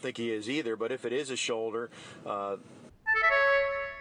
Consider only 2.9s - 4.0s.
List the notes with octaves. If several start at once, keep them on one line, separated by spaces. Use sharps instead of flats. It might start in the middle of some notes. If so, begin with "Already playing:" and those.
A5
A4
E5
C#5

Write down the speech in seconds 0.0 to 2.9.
think he is either. But if it is a shoulder, uh,